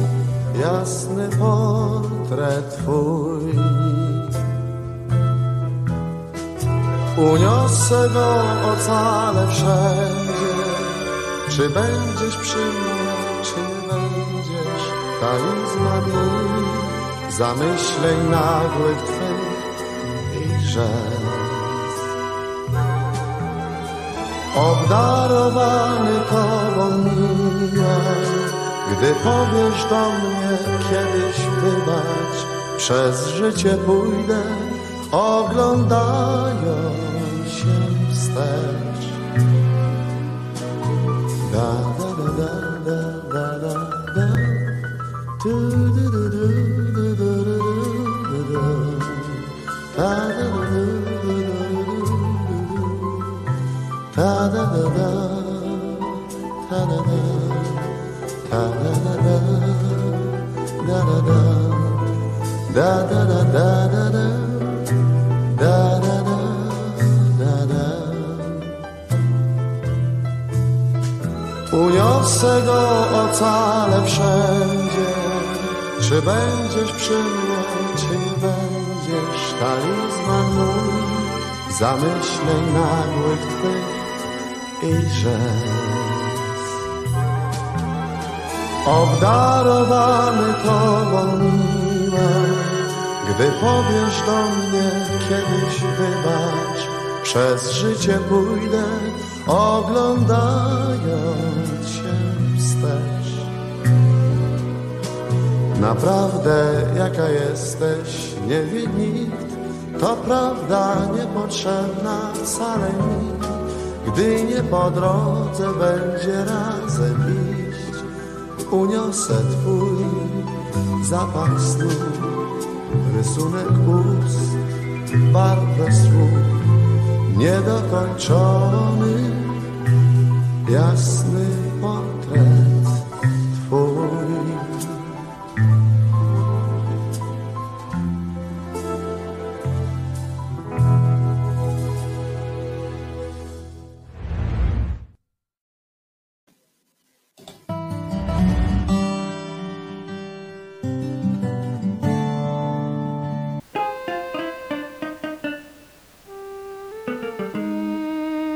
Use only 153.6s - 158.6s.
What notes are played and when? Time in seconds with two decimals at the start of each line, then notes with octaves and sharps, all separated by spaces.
153.76 G#4 C5
154.08 F4
154.34 D#4
154.39 E4
154.71 D4
155.02 D#4
155.24 D#4
155.44 D4
156.29 G4
156.92 A4
157.08 B3
157.23 A#3
157.39 G3
157.54 G#3 D#4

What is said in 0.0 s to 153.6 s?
jasny portret twój. Uniosę go ocale wszędzie, czy będziesz przy mnie, czy będziesz, talizman mój zamyśleń nagłych twych i rzec. Obdarowany tobą miłem, gdy powiesz do mnie kiedyś wybacz, przez życie pójdę, oglądając się wstecz. Da, da, da, da, da, da, da. Du, du, du, du, du, du, du, du, du. Da, da, du, du, du, du, du, du. Da. Da, da, da. Da, da, da, da. Da, da, da. Da, da, da, da, da, da. Da, Uniosę go ocale wszędzie Czy będziesz przy mnie, czy nie będziesz Talizman mój Zamyśleń nagłych twych i rzec. Obdarowany tobą miłem Gdy powiesz do mnie kiedyś wybacz Przez życie pójdę oglądając Naprawdę jaka jesteś, nie wie nikt, to prawda niepotrzebna wcale mi. Gdy nie po drodze będzie razem iść, uniosę twój zapach snu, rysunek ust, barwę słów niedokończony, jasny